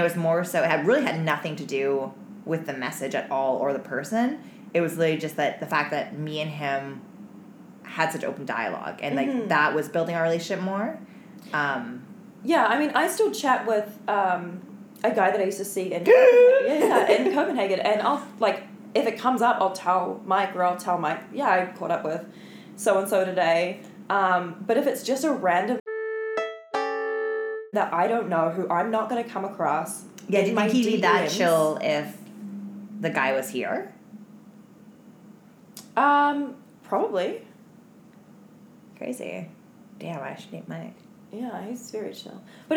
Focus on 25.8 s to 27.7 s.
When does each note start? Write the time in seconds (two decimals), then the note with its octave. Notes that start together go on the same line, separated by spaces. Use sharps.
25.87 A4
26.37 E5
26.74 C#4 G4 A4